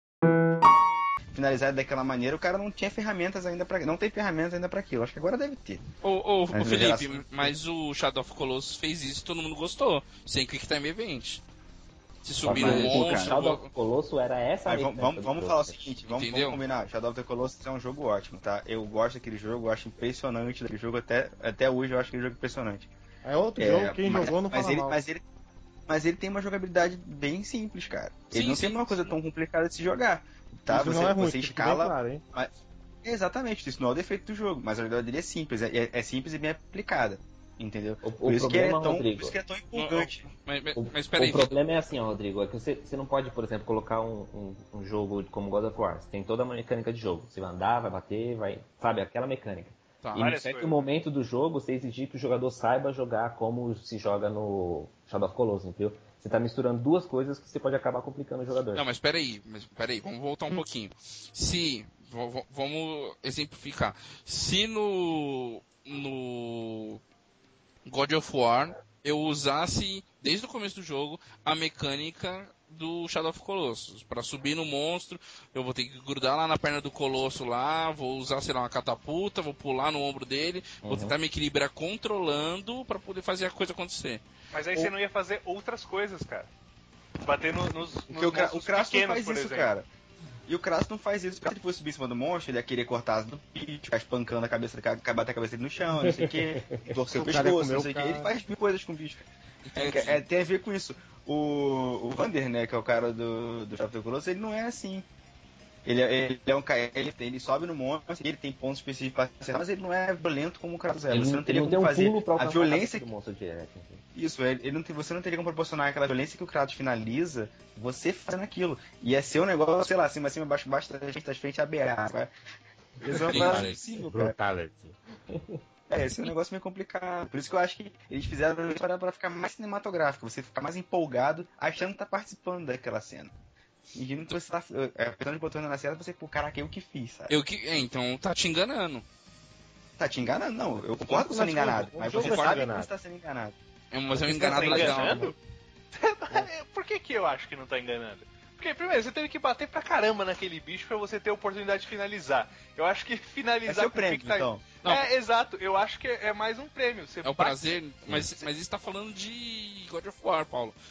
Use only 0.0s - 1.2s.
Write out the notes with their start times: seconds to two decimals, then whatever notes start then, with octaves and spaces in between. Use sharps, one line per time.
0.22 E3
0.62 A#5 C#6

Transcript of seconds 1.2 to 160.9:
finalizar daquela maneira, o cara não tinha ferramentas ainda para não tem ferramentas ainda para aquilo. Acho que agora deve ter. Ô, ô, ô, Felipe, geração- mas o Shadow of Colossus fez isso todo mundo gostou. Sem Quick Time Event. Se subir no o monstro. Shadow of Colosso era essa Mas mecânica vamos, vamos, vamos falar o seguinte, vamos, vamos combinar. Shadow of the Colossus é um jogo ótimo, tá? Eu gosto daquele jogo, eu acho impressionante daquele jogo, até, até hoje eu acho aquele jogo impressionante. É outro É, jogo, quem mas, jogou não mas fala ele, mal. mas ele Mas ele tem uma jogabilidade bem simples, cara. Ele Sim, não sim, tem uma coisa sim. tão complicada de se jogar. Tá? Isso você não é ruim, você escala. claro, hein? Exatamente, isso não é o defeito do jogo, mas a jogabilidade dele é simples, é, é simples e bem aplicada. Entendeu? O, o Por isso, que é problema, tão, Rodrigo, por isso que é tão empolgante. Mas, mas, o, mas o problema é assim, ó, Rodrigo, é que você, você não pode, por exemplo, colocar um, um, um jogo como God of War. Você tem toda uma mecânica de jogo. Você vai andar, vai bater, vai. Sabe, aquela mecânica. tá. e em certo coisas. momento do jogo, você exigir que o jogador saiba jogar como se joga no Shadow of Colossus, entendeu? Você tá misturando duas coisas que você pode acabar complicando o jogador. Não, mas peraí, mas peraí, vamos voltar um pouquinho. Se, vamos exemplificar. Se no, no God of War eu usasse, desde o começo do jogo, a mecânica do Shadow of Colossus. Para subir no monstro, eu vou ter que grudar lá na perna do colosso lá, vou usar, sei lá, uma catapulta, vou pular no ombro dele, vou Uhum. tentar me equilibrar controlando para poder fazer a coisa acontecer. Mas aí você não ia fazer outras coisas, cara. Bater no- nos, nos o, o Kratos faz por isso, exemplo. cara. E o Kratos não faz isso. Se ele fosse subir em cima do monstro, ele ia querer cortar as do bicho, ficar espancando a cabeça, bater a cabeça dele no chão, não sei o que, torcer o O pescoço, não sei o que. cara. Ele faz mil coisas com o bicho. É, Entendi. é, tem a ver com isso. O, o Vander, né, que é o cara do, do the Colossus, ele não é assim. Ele, é- ele é um cara, ele, ele sobe no monstro, ele tem pontos específicos pra acertar, mas ele não é violento como o Kratos é. Ele Você não, não teria como um fazer a violência do monstro direto. isso, ele, ele não tem, você não teria como proporcionar aquela violência que o Kratos finaliza, você fazendo aquilo. Ia ser um negócio, sei lá, cima, cima, baixo, baixo, da gente, das frente a BA. sabe? Isso é uma cara. Brutality. É, esse é um negócio meio complicado. Por isso que eu acho que eles fizeram isso para, para ficar mais cinematográfico, você ficar mais empolgado, achando que tá participando daquela cena. E que você tá. É, apertando de botão na cena, você, pô, caraca, eu que fiz, sabe? Eu que, é, então tá te enganando. Tá te enganando? Não, eu concordo com você sendo enganado, o mas você sabe que você tá sendo enganado. É, mas é um tá enganado se legal. enganando? Por que, que eu acho que não tá enganando? Porque, primeiro, você teve que bater pra caramba naquele bicho pra você ter a oportunidade de finalizar. Eu acho que É finalizar seu com prêmio, Time- então. Não. É, exato. Eu acho que é mais um prêmio. Você É o bate- prazer, mas, mas isso tá falando de God of War, Paulo.